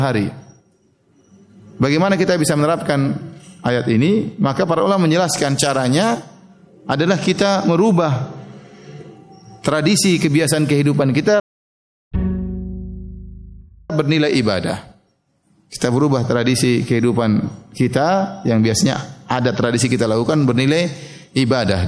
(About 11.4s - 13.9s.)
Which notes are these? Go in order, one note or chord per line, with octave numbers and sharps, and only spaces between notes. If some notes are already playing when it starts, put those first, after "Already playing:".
G#1 D#2 F#3